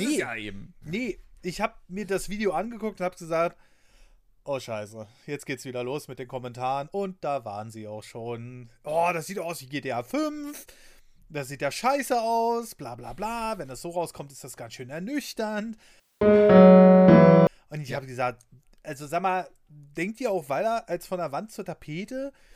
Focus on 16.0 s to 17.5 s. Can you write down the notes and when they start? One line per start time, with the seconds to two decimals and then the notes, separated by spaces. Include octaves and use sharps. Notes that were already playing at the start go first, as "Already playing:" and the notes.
16.21 G#3
16.49 F#3
17.08 E3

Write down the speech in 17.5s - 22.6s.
Und ich habe gesagt, also sag mal, denkt ihr auch weiter als von der Wand zur Tapete?